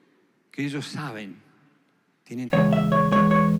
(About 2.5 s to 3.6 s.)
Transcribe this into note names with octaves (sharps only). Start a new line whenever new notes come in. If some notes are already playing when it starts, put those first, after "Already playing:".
E2 C#3 G#3 C#5
E5
C#5
E2 C#3 G#3 C#5
C#5